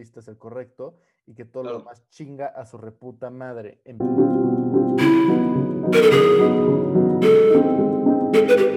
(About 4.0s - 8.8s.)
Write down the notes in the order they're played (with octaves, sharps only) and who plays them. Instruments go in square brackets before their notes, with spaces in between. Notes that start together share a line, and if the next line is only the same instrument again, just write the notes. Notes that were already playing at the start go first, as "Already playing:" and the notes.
Already playing: [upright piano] B2 G3 C4 F4
G3 C4 F4
B2
G3 C4 F4
[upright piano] C#3 [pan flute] E4
[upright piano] F#3 B3 D#4
C#3
F#3 B3 D#4
[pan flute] A#4
A4
[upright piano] C#3 [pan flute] G#4
[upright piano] F#3 B3 D#4
C#3
F#3 B3 D#4
[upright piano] G#3 [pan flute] A4
[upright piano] C4 D#4
G#3
C4 D#4
[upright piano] G#3 [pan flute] A4
[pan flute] B4
G4